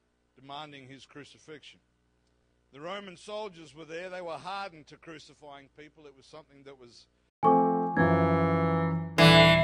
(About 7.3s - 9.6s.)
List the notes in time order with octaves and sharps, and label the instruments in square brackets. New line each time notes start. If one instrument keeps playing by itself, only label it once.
[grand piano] F3 A3 C4 [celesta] G#5 C#6 D6
[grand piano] F#2 F3 [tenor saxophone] E3 [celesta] G#6
[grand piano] D#1 C#7 [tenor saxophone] D3 [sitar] E3 [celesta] C7
[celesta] C7